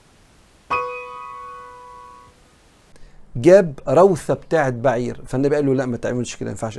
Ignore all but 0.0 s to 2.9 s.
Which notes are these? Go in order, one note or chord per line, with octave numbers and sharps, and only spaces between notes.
B4 C#6 D#6 D#7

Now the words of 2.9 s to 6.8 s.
جاب روثة بتاعت بعير. فالنبي قال له لا ما تعملش كده ما ينفعش.